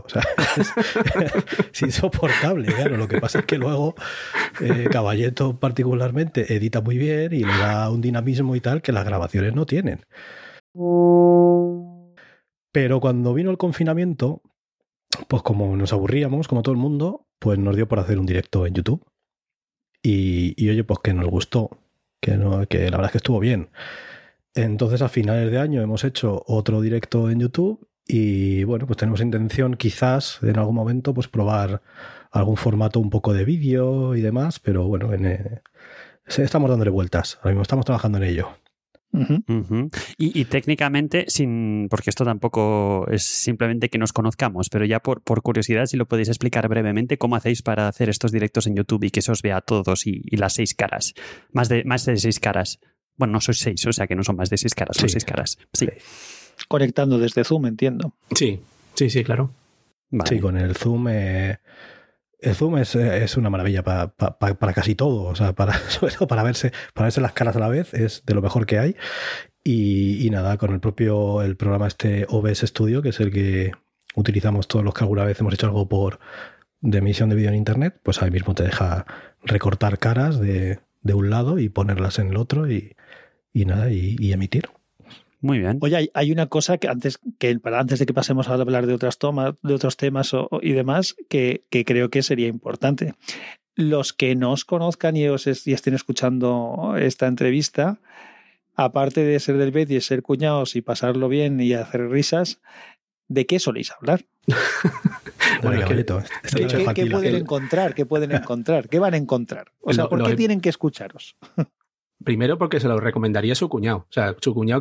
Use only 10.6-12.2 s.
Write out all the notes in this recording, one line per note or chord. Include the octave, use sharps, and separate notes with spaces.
F3